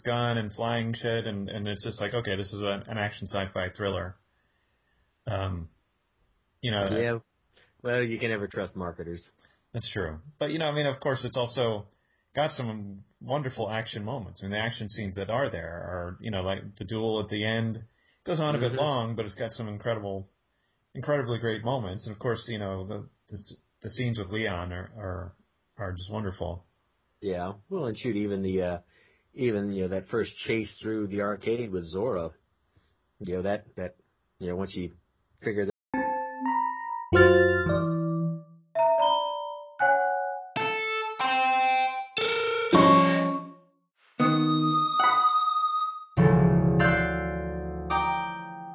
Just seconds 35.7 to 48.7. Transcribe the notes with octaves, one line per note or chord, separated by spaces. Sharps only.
C4 A5
A#5 B5
F#2 F4 F#4 C5 F6 A6
E3 D5
E5 A#5
D5 A#5 B5 G7
C#5 F#5 G#5 F#6
A4
G5 C6
A4 A#4
F3 G3 C#4 D#5 C#6
D#3 B3 D#6
F#5 B5
E1 D2 C#3 E3 F3 A4
D5 F5 C6 E6 F#6 G6
G5 A#5 D6 D#6